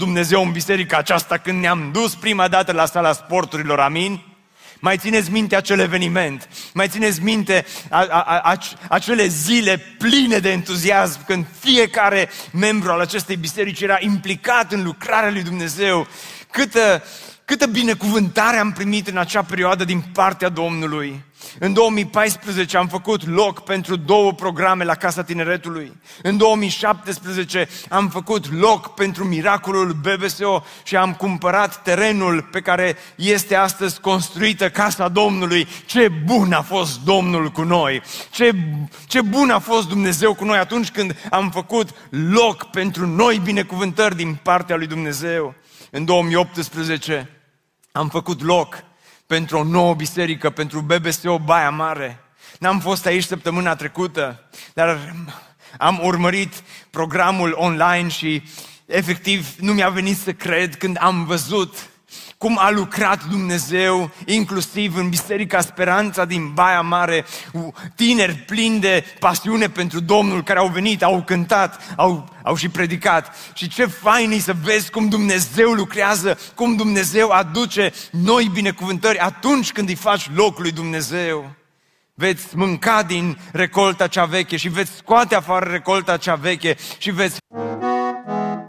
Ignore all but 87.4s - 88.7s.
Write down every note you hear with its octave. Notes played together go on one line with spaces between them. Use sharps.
A2 D#3 A#3
B3 F#4
E3 G#3 B3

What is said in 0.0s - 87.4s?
Dumnezeu în biserica aceasta când ne-am dus prima dată la sala sporturilor, amin? Mai țineți minte acel eveniment, mai țineți minte a, a, a, acele zile pline de entuziasm când fiecare membru al acestei biserici era implicat în lucrarea lui Dumnezeu. Câtă, câtă binecuvântare am primit în acea perioadă din partea Domnului. În 2014 am făcut loc pentru două programe la Casa Tineretului. În 2017 am făcut loc pentru miracolul BBSO și am cumpărat terenul pe care este astăzi construită Casa Domnului. Ce bun a fost Domnul cu noi! Ce, ce bun a fost Dumnezeu cu noi atunci când am făcut loc pentru noi binecuvântări din partea lui Dumnezeu. În 2018 am făcut loc pentru o nouă biserică, pentru BBSO Baia Mare. N-am fost aici săptămâna trecută, dar am urmărit programul online și efectiv nu mi-a venit să cred când am văzut cum a lucrat Dumnezeu, inclusiv în Biserica Speranța din Baia Mare, tineri plini de pasiune pentru Domnul care au venit, au cântat, au, au și predicat. Și ce fain e să vezi cum Dumnezeu lucrează, cum Dumnezeu aduce noi binecuvântări atunci când îi faci locul lui Dumnezeu veți mânca din recolta cea veche și veți scoate afară recolta cea veche și veți